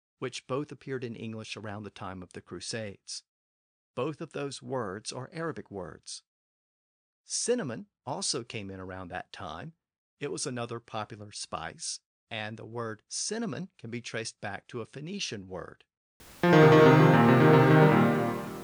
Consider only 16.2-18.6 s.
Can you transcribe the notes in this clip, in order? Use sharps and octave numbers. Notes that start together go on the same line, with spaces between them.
F3
D#3
C3
D#3
C3
F3
A#2
C3
D#3
C3
D#3
G3
A#2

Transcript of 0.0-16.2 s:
which both appeared in English around the time of the Crusades. Both of those words are Arabic words. Cinnamon also came in around that time. It was another popular spice, and the word cinnamon can be traced back to a Phoenician word.